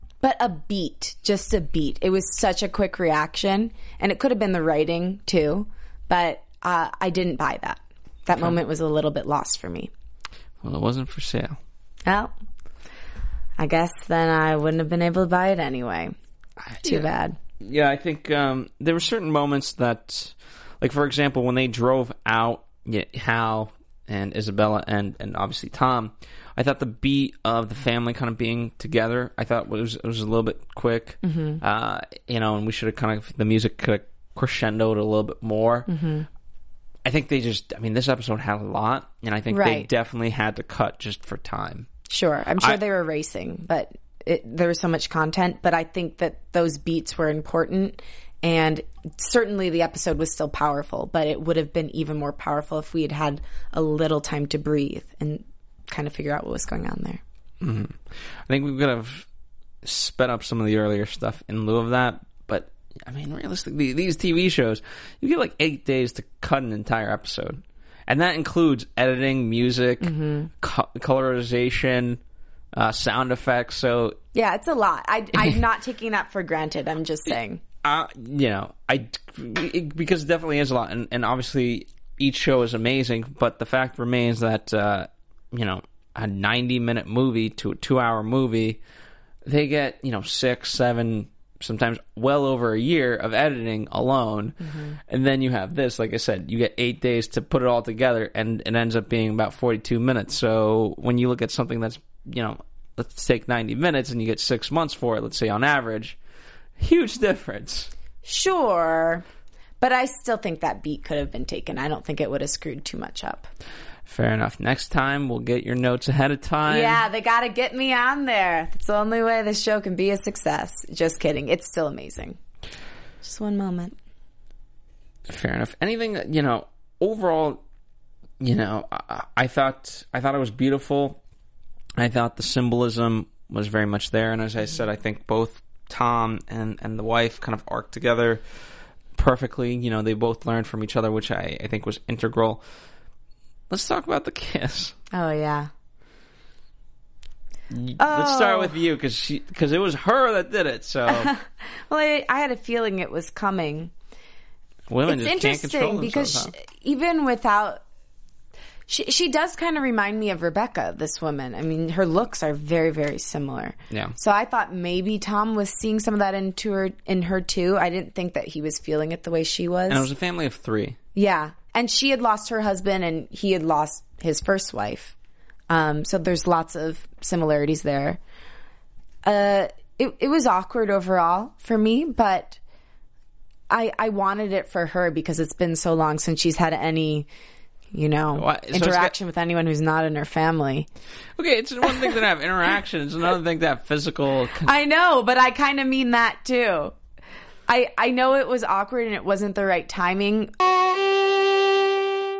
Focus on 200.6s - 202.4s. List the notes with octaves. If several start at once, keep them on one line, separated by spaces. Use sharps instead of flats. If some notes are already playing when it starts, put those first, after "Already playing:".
Already playing: F#4
G4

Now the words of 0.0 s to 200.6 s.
but a beat, just a beat. It was such a quick reaction, and it could have been the writing too, but uh, I didn't buy that. That moment was a little bit lost for me. Well, it wasn't for sale. Well, I guess then I wouldn't have been able to buy it anyway. Too Yeah. bad. Yeah, I think um, there were certain moments that, like for example, when they drove out, yeah, Hal and Isabella and and obviously Tom, I thought the beat of the family kind of being together, I thought was it was a little bit quick. Mm-hmm. Uh, you know, and we should have kind of the music could have crescendoed a little bit more. Mm-hmm. I think they just, I mean, this episode had a lot, and I think they definitely had to cut just for time. Sure, I'm sure I- they were racing, but it, there was so much content. But I think that those beats were important, and certainly the episode was still powerful. But it would have been even more powerful if we had had a little time to breathe and kind of figure out what was going on there. Mm-hmm. I think we could have sped up some of the earlier stuff in lieu of that. I mean, realistically, these TV shows, you get like eight days to cut an entire episode, and that includes editing, music, co- colorization, uh, sound effects. So, Yeah, it's a lot. I, I'm not taking that for granted. I'm just saying. uh, you know, I it- because it definitely is a lot, and, and obviously each show is amazing. But the fact remains that uh, you know a 90 minute movie to a two hour movie, they get you know six, seven, sometimes well over a year of editing alone, mm-hmm. and then you have this. Like I said, you get eight days to put it all together, and it ends up being about 42 minutes. So when you look at something that's you know let's take 90 minutes and you get six months for it, let's say on average, huge difference. Sure. But I still think that beat could have been taken. I don't think it would have screwed too much up. Fair enough. Next time we'll get your notes ahead of time. Yeah, they got to get me on there. That's the only way this show can be a success. Just kidding. It's still amazing. Just one moment. Fair enough. Anything you know, overall, you know, I, I thought I thought it was beautiful. I thought the symbolism was very much there, and as I said, I think both Tom and and the wife kind of arc together perfectly. You know, they both learned from each other, which I, I think was integral. Let's talk about the kiss. Oh, yeah. Let's start Oh. with you because she because it was her that did it. So Well, I, I had a feeling it was coming. women it's just can't control interesting because she, even without. She, she does kind of remind me of Rebecca, this woman. I mean, her looks are very, very similar. Yeah. So I thought maybe Tom was seeing some of that into her, in her too. I didn't think that he was feeling it the way she was. and it was a family of three. Yeah. And she had lost her husband and he had lost his first wife. Um, so there's lots of similarities there. Uh, it, it was awkward overall for me, but I, I wanted it for her because it's been so long since she's had any, you know, so interaction with anyone who's not in her family. Okay, it's one thing to have interaction. It's another thing to have physical. con- I know, but I kind of mean that too. I, I know it was awkward and it wasn't the right timing.